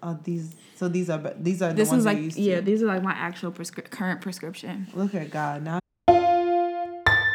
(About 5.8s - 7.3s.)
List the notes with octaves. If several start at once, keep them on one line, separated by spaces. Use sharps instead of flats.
F4
A6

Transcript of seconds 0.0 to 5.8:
Oh, these. So these are. These are the This ones is like used yeah, to. these are like my actual prescri- current prescription. Look at God. Now